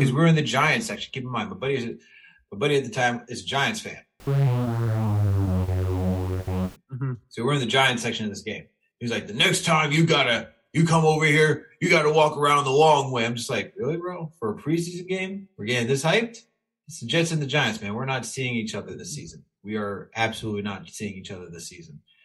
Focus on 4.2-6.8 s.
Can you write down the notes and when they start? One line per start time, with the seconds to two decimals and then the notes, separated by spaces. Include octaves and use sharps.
4.27 C#3
4.47 B2
4.67 A#2
4.87 A2
5.07 G#2
5.27 G2
5.47 F#2
5.68 F#2
6.47 F#2